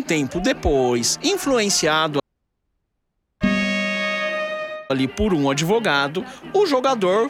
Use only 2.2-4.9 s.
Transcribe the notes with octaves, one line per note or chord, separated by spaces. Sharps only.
G3 B3 C#5 D#5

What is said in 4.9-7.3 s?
ali por um advogado, o jogador